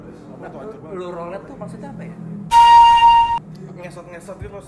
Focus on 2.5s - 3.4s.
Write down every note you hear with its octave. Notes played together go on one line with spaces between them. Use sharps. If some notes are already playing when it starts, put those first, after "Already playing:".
A#5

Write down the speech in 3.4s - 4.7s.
Ngesot-ngesot gitu loh.